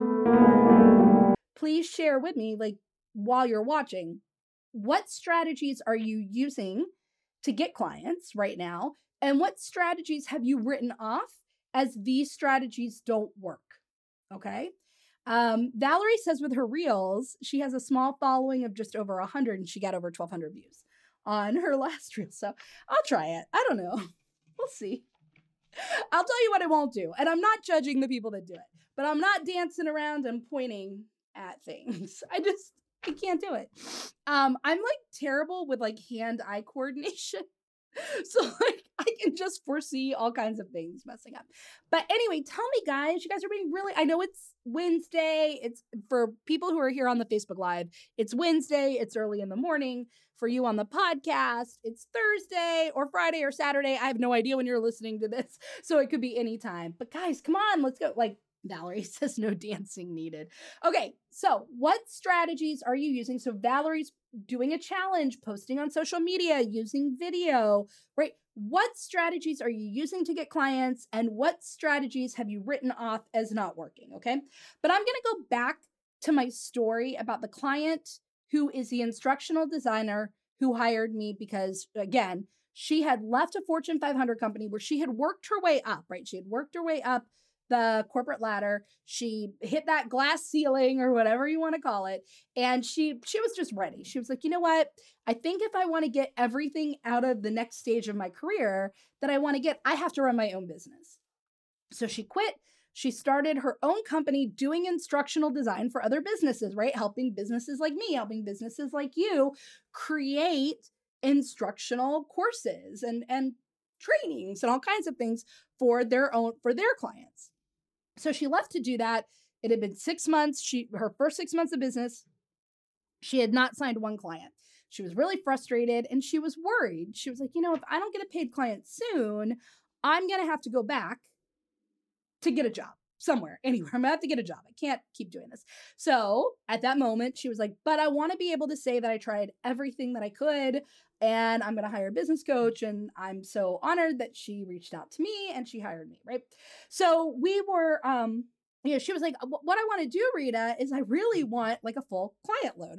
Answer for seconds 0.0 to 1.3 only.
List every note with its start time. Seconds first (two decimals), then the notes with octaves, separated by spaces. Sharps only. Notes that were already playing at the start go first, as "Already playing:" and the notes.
Already playing: A3 B3
0.26 A#3
0.33 B3
0.41 G#3 A#3
0.65 A#3
0.69 G3 A3
0.98 G3 A3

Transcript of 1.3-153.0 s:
please share with me like while you're watching what strategies are you using to get clients right now and what strategies have you written off as these strategies don't work okay Um, Valerie says with her reels, she has a small following of just over 100 and she got over 1,200 views on her last reel. So I'll try it. I don't know. We'll see. I'll tell you what I won't do. And I'm not judging the people that do it, but I'm not dancing around and pointing at things. I just, I can't do it. Um, I'm like terrible with like hand eye coordination. So like I can just foresee all kinds of things messing up. But anyway, tell me guys, you guys are being really I know it's Wednesday. It's for people who are here on the Facebook live. It's Wednesday, it's early in the morning. For you on the podcast, it's Thursday or Friday or Saturday. I have no idea when you're listening to this. So it could be any time. But guys, come on, let's go. Like Valerie says no dancing needed. Okay, so what strategies are you using? So Valerie's doing a challenge, posting on social media, using video, right? What strategies are you using to get clients and what strategies have you written off as not working? Okay. But I'm going to go back to my story about the client who is the instructional designer who hired me because, again, she had left a Fortune 500 company where she had worked her way up, right? She had worked her way up the corporate ladder. She hit that glass ceiling or whatever you want to call it. And she she was just ready. She was like, you know what? I think if I want to get everything out of the next stage of my career that I want to get, I have to run my own business. So she quit. She started her own company doing instructional design for other businesses, right? Helping businesses like me, helping businesses like you create instructional courses and and trainings and all kinds of things for their own for their clients. So she left to do that. It had been six months. She her first six months of business. She had not signed one client. She was really frustrated and she was worried. She was like, you know, if I don't get a paid client soon, I'm to have to go back to get a job somewhere, anywhere. I'm gonna have to get a job. I can't keep doing this. So at that moment, she was like, but I want to be able to say that I tried everything that I could and I'm gonna hire a business coach. And I'm so honored that she reached out to me and she hired me, right? So we were, um, you know, she was like, what I want to do, Rita, is I really want like a full client load.